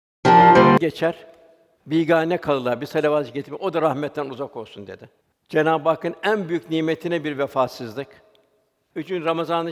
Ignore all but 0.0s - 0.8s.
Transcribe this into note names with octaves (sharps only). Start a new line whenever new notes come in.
F3 D4 G4 A#4
F4
D3 G3 A#3 C5